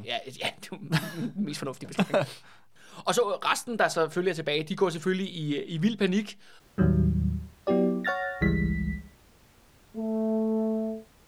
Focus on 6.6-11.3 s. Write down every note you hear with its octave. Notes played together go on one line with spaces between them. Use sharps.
D#2 A2 D#3 F#3 G3
F#3 B3 E4 G4 D5
C#5 F#5 F6 A6 A#6
G#1 C#2 E3 G3 G#3 B6
A3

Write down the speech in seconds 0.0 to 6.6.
Ja, ja det var den mest fornuftige beslutning. og så resten, der selvfølgelig er tilbage, de går selvfølgelig i, i vild panik